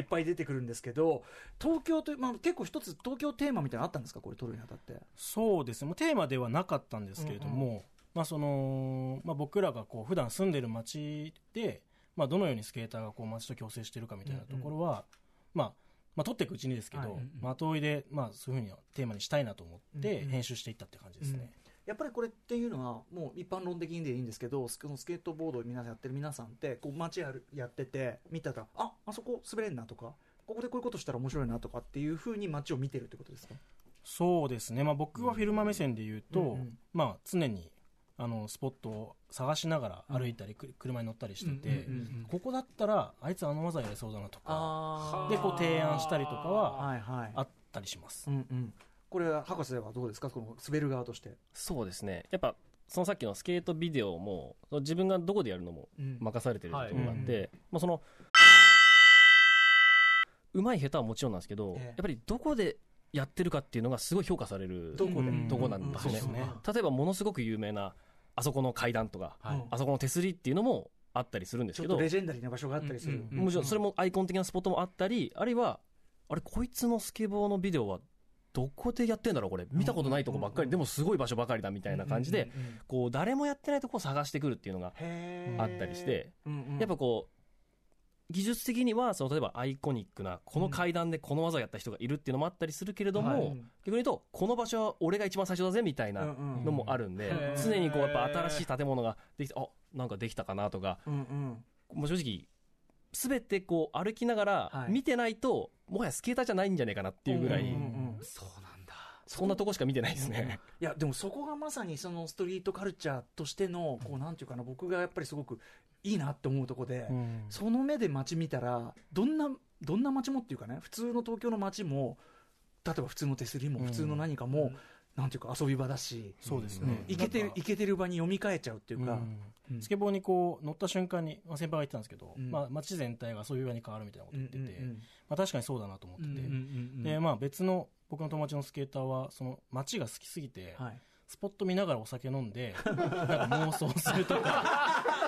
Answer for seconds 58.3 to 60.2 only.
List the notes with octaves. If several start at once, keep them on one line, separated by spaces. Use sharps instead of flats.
E6 G6 B6 E7 F#7 G7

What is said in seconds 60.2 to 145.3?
うまい下手はもちろんなんですけど、ええやっぱりどこでやってるかっていうのがすごい評価されるどこで？うんとこなんですねそうですね。例えばものすごく有名な、あそこの階段とか、はい。あそこの手すりっていうのもあったりするんですけどちょっとレ、ジェンダリーな場所があったりする。うんうんもちろんそれもアイコン的なスポットもあったり、あるいは、あれ、こいつのスケボーのビデオはどこでやってんだろう、これ。見たことないとこばっかり、でもすごい場所ばかりだみたいな感じで、こう、誰もやってないとこを探してくるっていうのがあったりして、うんうんやっぱこう、技術的には、その、例えばアイコニックな、この階段でこの技をやった人がいるっていうのもあったりするけれども、はい。逆に言うと、この場所は俺が一番最初だぜみたいなのもあるんで、常にこう、やっぱ新しい建物ができて、あ、なんかできたかなとか、うんうん。もう正直、すべてこう歩きながらはい。見てないと、もはやスケーターじゃないんじゃないかなっていうぐらい、うんうんうんそうなそんなとこしか見てないですね。いやでもそこがまさにそのストリートカルチャーとしてのこうなんていうかな僕がやっぱりすごくいいなって思うとこで、うん。その目で街見たらどんなどんな街もっていうかね普通の東京の街も例えば普通の手すりも普通の何かも、なんていうか遊び場だし、そうですね。いけてるいけてる場に読み替えちゃうっていうか、うん。うん。スケボーにこう乗った瞬間に、まあ、先輩が言ってたんですけど、うん。まあ、街全体がそういう場に変わるみたいなこと言ってて、うんうんうんまあ、確かにそうだなと思ってて、うんうん。でまあ、別の僕の友達のスケーターはその街が好きすぎて、はい、スポット見ながらお酒飲んでなんか妄想するとか